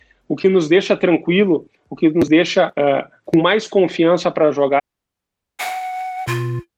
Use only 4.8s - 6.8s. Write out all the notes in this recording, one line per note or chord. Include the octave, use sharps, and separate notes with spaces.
F#5
B2 F4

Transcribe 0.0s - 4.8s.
O que nos deixa tranquilo, o que nos deixa uh, com mais confiança para jogar